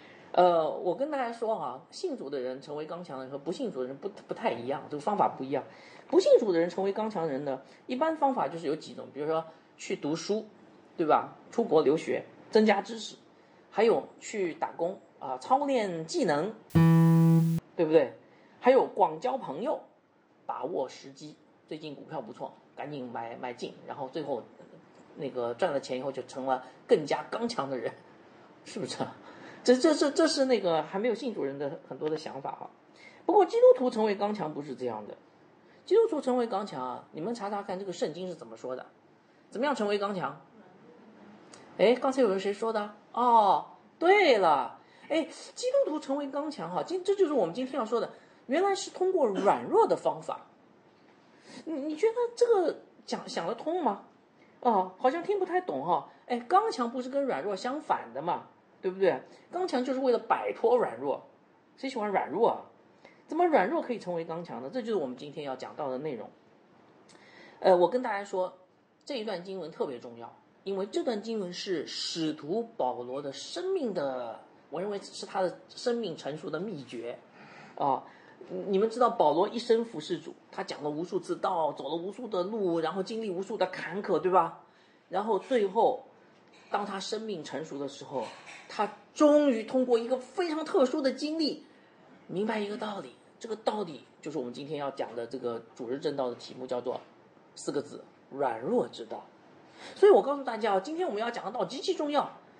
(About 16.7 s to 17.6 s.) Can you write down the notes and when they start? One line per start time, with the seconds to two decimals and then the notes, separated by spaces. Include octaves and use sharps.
16.75 E3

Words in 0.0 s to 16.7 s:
呃，我跟大家说哈，信主的人成为刚强的人和不信主的人不不太一样，这个方法不一样。不信主的人成为刚强的人呢，一般方法就是有几种，比如说去读书。对吧？出国留学，增加知识，还有去打工啊，操练技能，